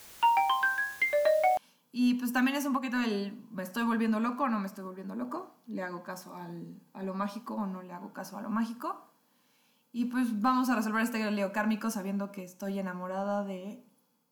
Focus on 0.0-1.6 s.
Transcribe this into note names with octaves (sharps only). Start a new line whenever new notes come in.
A#5
G5
C6
G6
G#6
C7
D5
D#5
F#5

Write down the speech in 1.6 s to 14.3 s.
Y pues también es un poquito el, ¿me estoy volviendo loco o no me estoy volviendo loco? ¿Le hago caso a lo mágico o no le hago caso a lo mágico? Y pues vamos a resolver este lío kármico sabiendo que estoy enamorada de